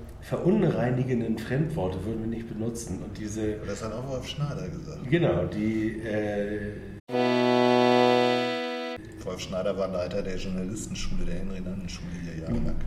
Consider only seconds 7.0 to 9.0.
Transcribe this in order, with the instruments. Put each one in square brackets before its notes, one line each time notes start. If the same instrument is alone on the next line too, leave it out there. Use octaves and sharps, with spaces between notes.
[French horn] B2 [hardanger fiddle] B3 E4